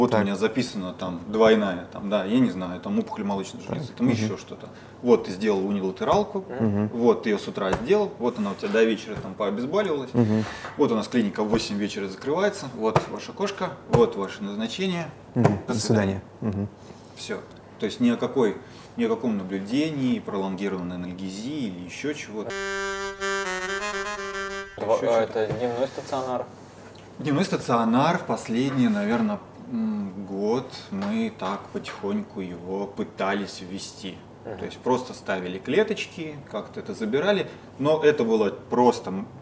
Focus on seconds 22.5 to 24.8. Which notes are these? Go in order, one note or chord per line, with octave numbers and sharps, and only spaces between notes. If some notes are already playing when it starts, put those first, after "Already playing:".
Already playing: G3
G3
F#3
F#3
G3
G#3
G3
G#3
G3
G3
G3